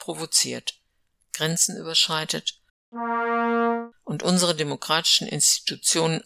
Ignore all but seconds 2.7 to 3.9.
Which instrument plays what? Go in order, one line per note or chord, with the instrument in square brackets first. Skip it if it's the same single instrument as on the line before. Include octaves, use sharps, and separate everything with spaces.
[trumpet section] A#3